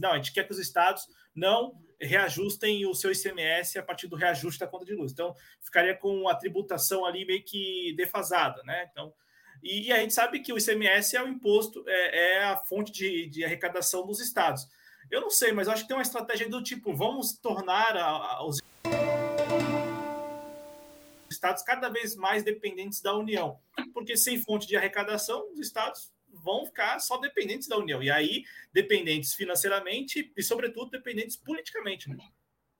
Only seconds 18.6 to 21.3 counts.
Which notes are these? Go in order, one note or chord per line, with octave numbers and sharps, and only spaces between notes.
E4
D4
D4
E4
D4